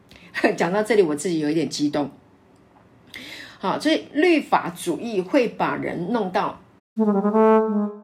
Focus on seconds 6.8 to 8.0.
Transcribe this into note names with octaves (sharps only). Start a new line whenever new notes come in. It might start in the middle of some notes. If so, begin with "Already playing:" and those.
A3
G#3
G3
G#3
A3
G#3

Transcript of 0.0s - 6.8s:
讲到这里，我自己有一点激动。好，所以律法主义会把人弄到